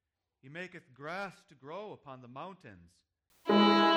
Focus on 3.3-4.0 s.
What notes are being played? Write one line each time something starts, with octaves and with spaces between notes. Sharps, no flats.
G#3 E4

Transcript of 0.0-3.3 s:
He maketh grass to grow upon the mountains.